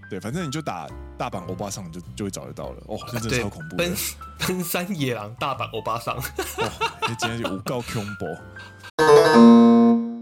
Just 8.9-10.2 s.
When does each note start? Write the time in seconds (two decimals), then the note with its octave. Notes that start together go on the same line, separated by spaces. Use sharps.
8.99 D#3
9.08 D3
9.16 E3
9.25 D#3
9.34 A#2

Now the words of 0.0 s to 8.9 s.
对，反正你就打大阪欧巴桑，就就会找得到了。哦，真的超恐怖的。奔奔山野狼大阪欧巴桑。哦，你今天就诬告恐怖。